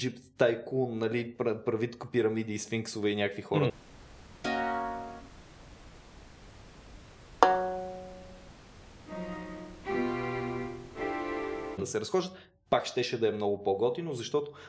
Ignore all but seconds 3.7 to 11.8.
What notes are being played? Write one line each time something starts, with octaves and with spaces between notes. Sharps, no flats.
A#3 C#4 F#4 D#5
F#3
F3 F#3 D#4
B2 F4 G4
D4 E4 F4 G4 A4 C5